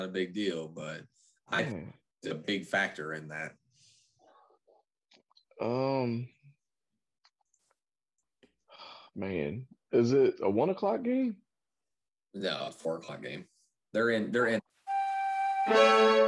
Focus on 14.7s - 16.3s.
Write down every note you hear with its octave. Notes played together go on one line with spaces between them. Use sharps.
G5
A3 C#5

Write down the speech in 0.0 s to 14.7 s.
a big deal, but I think it's a big factor in that. um, man, is it a one o'clock game? No, four o'clock game. They're in they're in